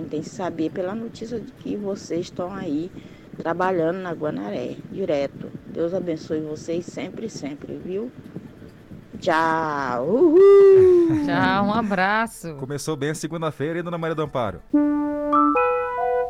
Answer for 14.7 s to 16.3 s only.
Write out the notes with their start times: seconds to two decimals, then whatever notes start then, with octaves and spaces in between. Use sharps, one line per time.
14.73 D4
15.33 D6 E6
15.55 B4 G#5 E6 D#7
15.98 F5 F#5